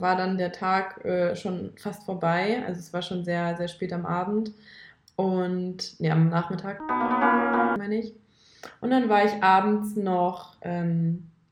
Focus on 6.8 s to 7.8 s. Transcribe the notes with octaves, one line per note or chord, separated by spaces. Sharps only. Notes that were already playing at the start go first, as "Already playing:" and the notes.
Already playing: D#4
B2 B3
F#3 A#3
B3
A#2 A#3 C#4
F#3
A#2 B3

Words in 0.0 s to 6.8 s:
war dann der Tag äh, schon fast vorbei. Also es war schon sehr, sehr spät am Abend. Und, ja, am Nachmittag